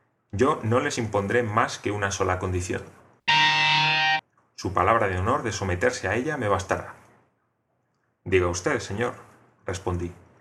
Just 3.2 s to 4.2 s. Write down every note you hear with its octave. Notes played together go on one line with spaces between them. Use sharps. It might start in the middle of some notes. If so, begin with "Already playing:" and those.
G5 A#5